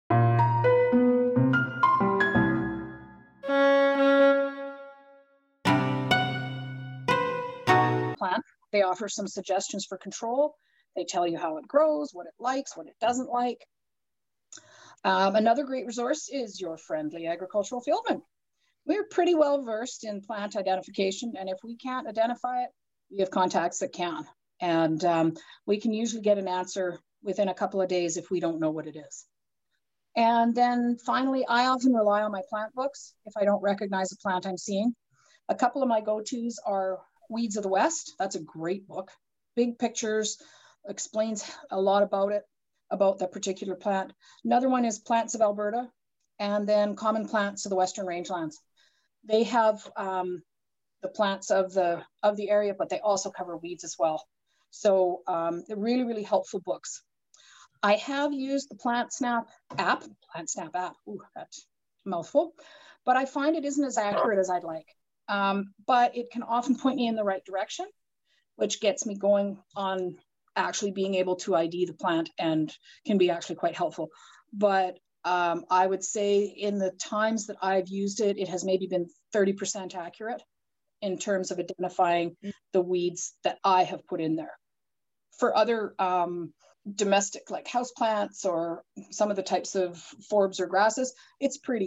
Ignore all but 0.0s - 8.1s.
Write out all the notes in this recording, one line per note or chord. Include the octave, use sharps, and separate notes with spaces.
A#2
A#5
B4
B3
C3
F6
C6
G3
G#6
C2
C#4
C#4
C3 G3 D4
F#5
B4 C5
B2 D#4 F#4 A4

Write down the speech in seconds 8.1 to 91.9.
plant. They offer some suggestions for control. They tell you how it grows, what it likes, what it doesn't like. Um, another great resource is your friendly agricultural fieldman we're pretty well versed in plant identification. And if we can't identify it, we have contacts that can. And um, we can usually get an answer within a couple of days if we don't know what it is. And then finally, I often rely on my plant books if I don't recognize a plant I'm seeing. A couple of my go-tos are Weeds of the West. That's a great book. Big pictures, explains a lot about it, about that particular plant. Another one is Plants of Alberta, and then Common Plants of the Western Rangelands they have um, the plants of the of the area, but they also cover weeds as well. So um, they're really, really helpful books. I have used the Plant Snap app, Plant Snap app. Ooh, that's mouthful, but I find it isn't as accurate as I'd like. Um, but it can often point me in the right direction, which gets me going on actually being able to ID the plant and can be actually quite helpful. But um, I would say in the times that I've used it, it has maybe been 30% accurate in terms of identifying the weeds that I have put in there. For other um, domestic, like houseplants or some of the types of forbs or grasses, it's pretty